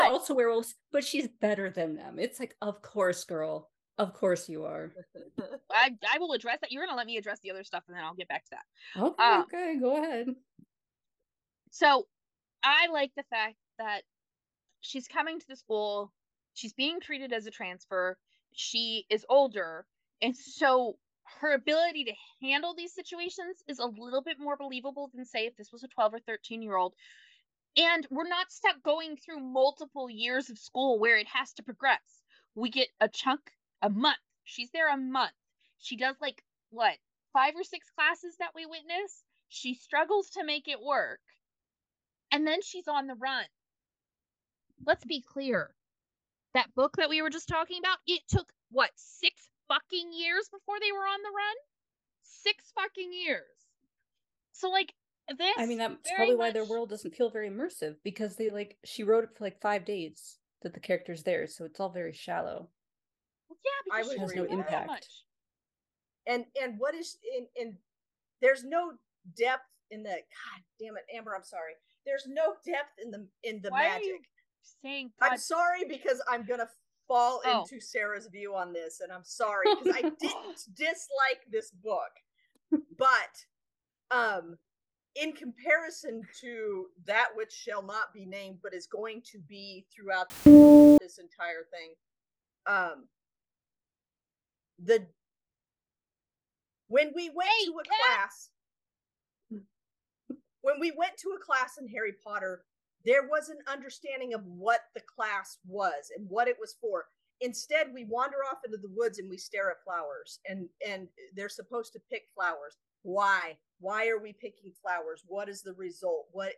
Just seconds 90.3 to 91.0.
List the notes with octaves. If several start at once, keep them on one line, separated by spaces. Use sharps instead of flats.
D4